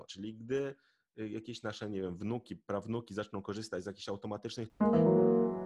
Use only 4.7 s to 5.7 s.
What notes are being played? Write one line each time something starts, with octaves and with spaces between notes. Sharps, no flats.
G#3 A#3
E3
F#3
F#3